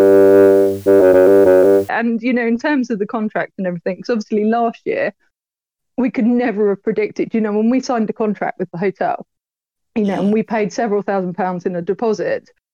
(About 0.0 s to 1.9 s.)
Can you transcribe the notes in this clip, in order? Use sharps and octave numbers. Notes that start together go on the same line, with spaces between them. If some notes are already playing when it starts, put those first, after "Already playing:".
Already playing: G2
G2
F#2
F#2
G2
F#2
G2